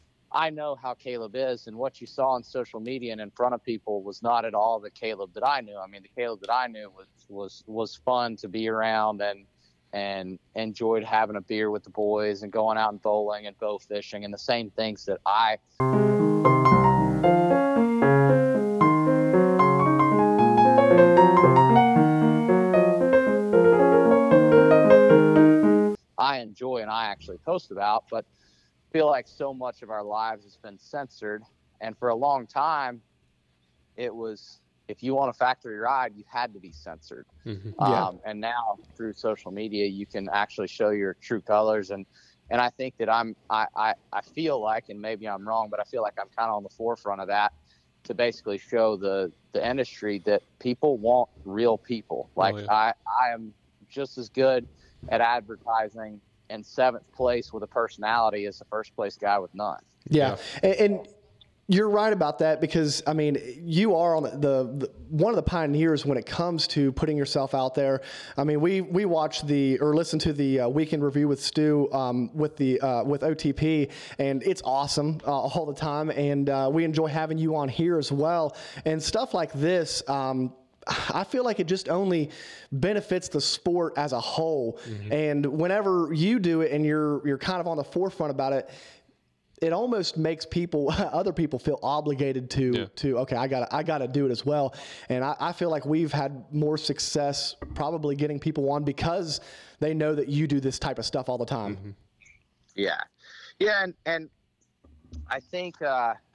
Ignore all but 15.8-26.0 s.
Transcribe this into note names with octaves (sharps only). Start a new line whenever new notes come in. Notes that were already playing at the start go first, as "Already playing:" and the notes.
Already playing: C3 C6
G#3
D#3
C3 C6
C6
C2
A#5
D#3
F3 F5
C#4
A#3
C#3
C4
G#3
D#3 C6
C4
F#3
C#3 C6
C#6
D#4
C6
G#3
G#5
A#2 G#5
G#5
C4
C#5
F3
C5
F#3 A#5
C6
C3
A#5
A#3
F#5
D#3
A#3
F#3
F3 D#5
C4
C5
G#3
F3 A#4
A#4
G#4
C#4
A#4
A#3
C#5
D#3 C5
A#4
C4
D#5
G#3
C5
D#3 A#4
D#4
G#3